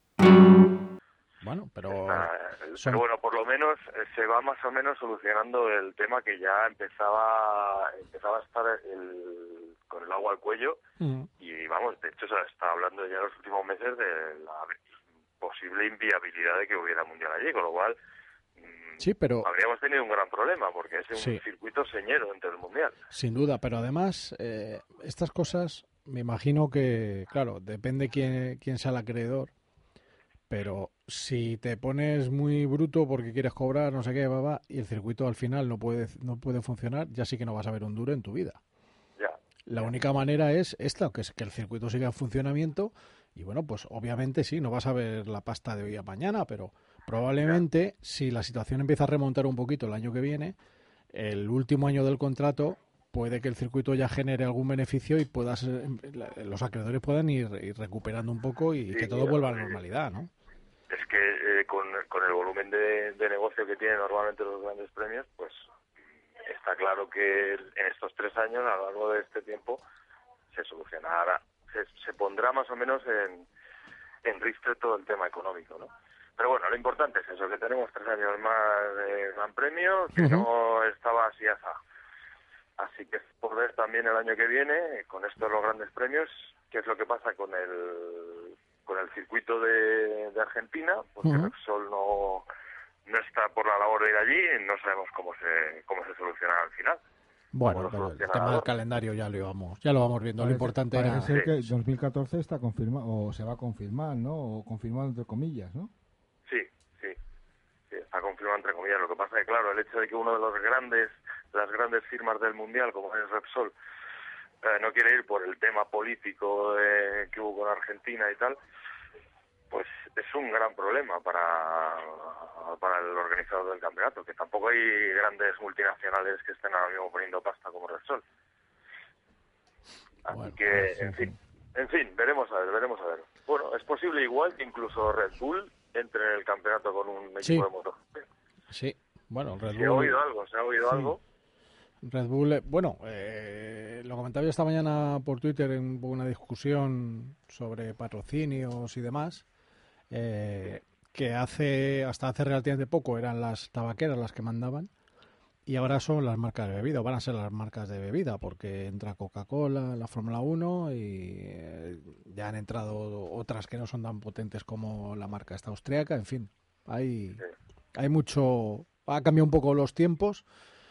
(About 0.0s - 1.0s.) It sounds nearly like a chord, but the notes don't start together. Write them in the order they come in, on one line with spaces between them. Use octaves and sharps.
G2 F#3 G3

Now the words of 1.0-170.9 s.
Bueno, pero Está- son- Pero bueno, por lo menos eh, se va más o menos solucionando el tema que ya empezaba empezaba a estar el, con el agua al cuello y vamos, de hecho se está hablando ya en los últimos meses de la posible inviabilidad de que hubiera mundial allí, con lo cual mm, Sí, pero habríamos tenido un gran problema porque es un Sí. circuito señero entre el mundial. sin duda, pero además eh, estas cosas me imagino que, claro, depende quién, quién sea el acreedor, pero si te pones muy bruto porque quieres cobrar, no sé qué, va, va, y el circuito al final no puede, no puede funcionar, ya sí que no vas a ver un duro en tu vida. Ya. La única manera es esta, que es que el circuito siga en funcionamiento y bueno, pues obviamente sí, no vas a ver la pasta de hoy a mañana, pero probablemente si la situación empieza a remontar un poquito el año que viene, el último año del contrato puede que el circuito ya genere algún beneficio y puedas eh, los acreedores puedan ir, ir recuperando un poco y Sí, que todo vuelva a la normalidad, ¿no? Es que eh, con, con el volumen de, de negocio que tienen normalmente los grandes premios, pues está claro que en estos tres años, a lo largo de este tiempo, se solucionará, se, se pondrá más o menos en, en ristre todo el tema económico, ¿no? Pero bueno, lo importante es eso, que tenemos tres años más de Gran Premio, que no estaba así asa. Así que por ver también el año que viene, con estos los grandes premios, qué es lo que pasa con el con el circuito de, de Argentina, porque Ujú. Repsol no, no está por la labor de ir allí y no sabemos cómo se cómo se solucionará al final. Bueno, pero el tema del calendario ya lo vamos, ya lo vamos viendo. lo importante parece era ser que Sí. 2014 está confirmado, o se va a confirmar, ¿no? O confirmado entre comillas, ¿no? Sí, sí, sí, está confirmado entre comillas. Lo que pasa es que, claro, el hecho de que uno de los grandes, de las grandes firmas del Mundial, como es Repsol, eh, no quiere ir por el tema político eh, que hubo con Argentina y tal, pues es un gran problema para, para el organizador del campeonato, que tampoco hay grandes multinacionales que estén ahora mismo poniendo pasta como Repsol. Así Bueno, que, sí, en sí. fin, en fin, veremos a ver, veremos a ver. Bueno, es posible igual que incluso Red Bull entre en el campeonato con un equipo Sí. de MotoGP. Sí, bueno, Red Se ha Bull- oído algo, se ha oído algo. Red Bull, eh, bueno, eh, lo comentaba yo esta mañana por Twitter en una discusión sobre patrocinios y demás, eh, que hace hasta hace relativamente poco eran las tabaqueras las que mandaban y ahora son las marcas de bebida, van a ser las marcas de bebida, porque entra Coca-Cola, la Fórmula 1 y eh, ya han entrado otras que no son tan potentes como la marca esta austríaca, en fin, hay, Sí. hay mucho, ha cambiado un poco los tiempos